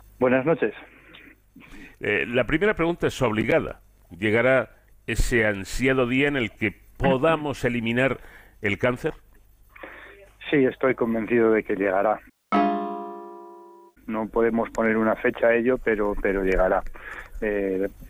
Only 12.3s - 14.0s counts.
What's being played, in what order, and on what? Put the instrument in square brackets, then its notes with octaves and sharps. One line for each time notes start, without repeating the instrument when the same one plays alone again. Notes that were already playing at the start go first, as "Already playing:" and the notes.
[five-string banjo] G3 F4 G#4 [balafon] G#3 D4 [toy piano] F5 C#6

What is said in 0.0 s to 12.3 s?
Buenas noches. Eh, la primera pregunta es obligada. ¿Llegará ese ansiado día en el que podamos eliminar el cáncer? Sí, estoy convencido de que llegará.